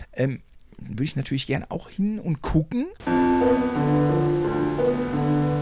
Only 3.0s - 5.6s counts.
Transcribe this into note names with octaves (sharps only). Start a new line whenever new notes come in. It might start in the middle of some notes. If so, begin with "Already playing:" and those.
F2
B3
D3
F3
D2
B3
D3